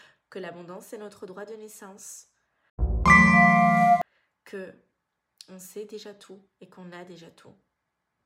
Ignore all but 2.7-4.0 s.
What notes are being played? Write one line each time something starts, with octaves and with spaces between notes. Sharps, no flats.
A1 D2
E3 F#3 A3 C6 D6 B6
F5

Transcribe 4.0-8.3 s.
que on sait déjà tout et qu'on a déjà tout.